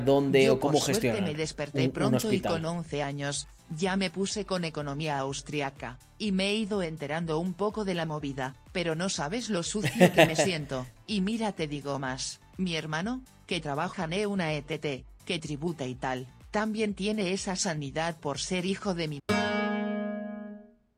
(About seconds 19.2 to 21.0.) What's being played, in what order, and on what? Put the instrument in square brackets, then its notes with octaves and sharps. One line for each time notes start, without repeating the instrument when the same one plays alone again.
[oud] G#3 A#3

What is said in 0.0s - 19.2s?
dónde o cómo gestionar? me desperté pronto y con 11 años ya me puse con economía austriaca, y me he ido enterando un poco de la movida, pero no sabes lo sucio que me siento, y mira te digo más, mi hermano, que trabaja en una ETT, que tributa y tal, también tiene esa sanidad por ser hijo de mi